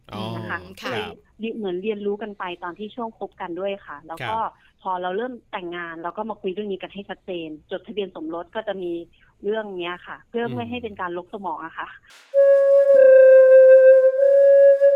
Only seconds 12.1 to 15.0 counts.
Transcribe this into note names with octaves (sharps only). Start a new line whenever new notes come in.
C#5
C#5
C5
C#5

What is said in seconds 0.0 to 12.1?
อ๋อนะคะค่ะก็เลยเหมือนเรียนรู้กันไปตอนที่ช่วงคบกันด้วยค่ะ แล้วก็พอเราเริ่มแต่งงานเราก็มาคุยเรื่องนี้กันให้ชัดเจน จดทะเบียนสมรสก็จะมีเรื่องเนี้ยค่ะ เพื่อไม่ให้เป็นการลกสมองอะค่ะ